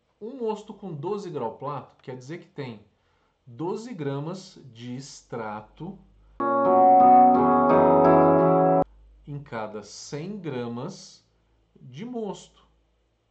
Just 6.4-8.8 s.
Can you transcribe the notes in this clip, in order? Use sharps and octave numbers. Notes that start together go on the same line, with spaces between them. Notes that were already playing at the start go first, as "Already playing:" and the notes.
Already playing: A#2 C#4
B2 F#3
B2 F#3 B3
F#2 C#3 E3 C#4
F#2 C#3 E3 D#4
F#2 E3 E4
F#2 E3